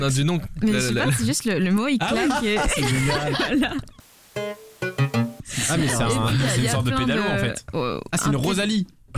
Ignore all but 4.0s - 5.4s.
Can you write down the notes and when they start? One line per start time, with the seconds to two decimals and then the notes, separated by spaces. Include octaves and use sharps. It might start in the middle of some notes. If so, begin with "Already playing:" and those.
4.36 G#3
4.82 F#3
4.98 C#3
5.14 A#2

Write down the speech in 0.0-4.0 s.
Non, du nom. Mais La- je sais la- pas, c'est juste le, le mot, il Ah claque et... C'est génial. voilà.